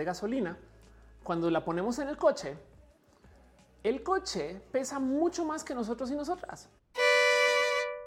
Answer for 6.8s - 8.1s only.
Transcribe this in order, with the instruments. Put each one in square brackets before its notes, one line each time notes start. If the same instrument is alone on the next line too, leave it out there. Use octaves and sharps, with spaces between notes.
[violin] B4 D5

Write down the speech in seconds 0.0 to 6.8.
gasolina, cuando la ponemos en el coche, el coche pesa mucho más que nosotros y nosotras.